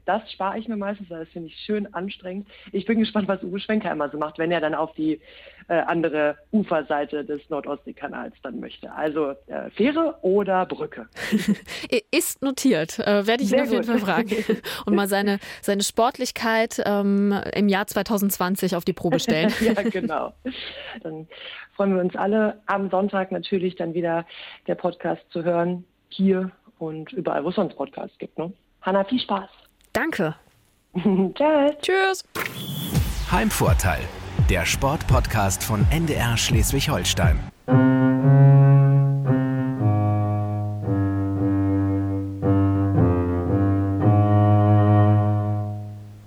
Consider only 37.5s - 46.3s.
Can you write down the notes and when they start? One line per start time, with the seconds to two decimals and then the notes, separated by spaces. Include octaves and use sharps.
37.68 C3
38.20 C#3
39.25 C3
39.78 G#2
40.84 G2
41.37 G2
42.42 G2
42.95 F2
43.47 G2
44.01 G#2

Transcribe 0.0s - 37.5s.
das spare ich mir meistens, weil das finde ich schön anstrengend. Ich bin gespannt, was Uwe Schwenker immer so macht, wenn er dann auf die äh, andere Uferseite des Nordostseekanals dann möchte. Also äh, Fähre oder Brücke. Ist notiert, äh, werde ich ihn auf jeden Fall fragen. Und mal seine, seine Sportlichkeit ähm, im Jahr 2020 auf die Probe stellen. ja, genau. Dann freuen wir uns alle am Sonntag natürlich dann wieder der Podcast zu hören, hier und überall, wo es sonst Podcasts gibt. Ne? Hanna, viel Spaß. Danke. Tschüss. Tschüss. Heimvorteil, der Sportpodcast von NDR Schleswig-Holstein.